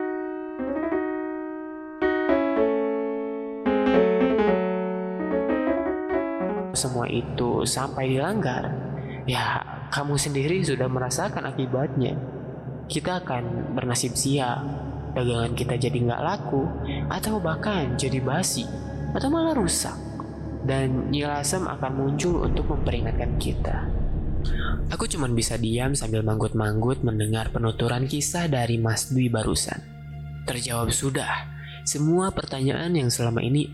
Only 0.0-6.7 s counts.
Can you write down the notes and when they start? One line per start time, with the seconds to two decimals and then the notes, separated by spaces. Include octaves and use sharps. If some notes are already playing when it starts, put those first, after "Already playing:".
Already playing: D#4 F#4
0.59 C4
0.67 C#4
0.75 D#4
0.83 E4
0.92 D#4 F#4
2.02 D#4 F#4
2.29 C#4 E4
2.56 A3 C#4
3.66 G#3 C4
3.86 C4
3.94 F#3 A3
4.20 C4
4.30 A3
4.38 G#3
4.47 F#3 A3
5.19 D#4
5.31 A3 C#4
5.49 C4 D#4
5.67 C#4 E4
5.77 E4
5.85 D#4 F#4
6.09 F#4
6.13 C#4 E4
6.40 F#3
6.49 G#3
6.56 F#3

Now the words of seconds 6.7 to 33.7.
semua itu sampai dilanggar, ya kamu sendiri sudah merasakan akibatnya. Kita akan bernasib sial, dagangan kita jadi nggak laku, atau bahkan jadi basi, atau malah rusak. Dan Nyilasem akan muncul untuk memperingatkan kita. Aku cuma bisa diam sambil manggut-manggut mendengar penuturan kisah dari Mas Dwi barusan. Terjawab sudah semua pertanyaan yang selama ini